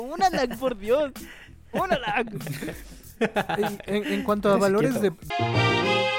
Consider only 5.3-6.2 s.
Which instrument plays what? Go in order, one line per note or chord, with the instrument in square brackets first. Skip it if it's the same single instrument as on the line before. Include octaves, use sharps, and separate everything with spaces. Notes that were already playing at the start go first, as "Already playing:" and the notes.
Already playing: [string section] F4 G#4
[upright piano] A#2
[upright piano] A#1 [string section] G4 A#4
[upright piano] A#2
[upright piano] G3 [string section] G#4 C5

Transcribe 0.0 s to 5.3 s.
Un alag, por Dios. En, en- en cuanto a valores de, quieto.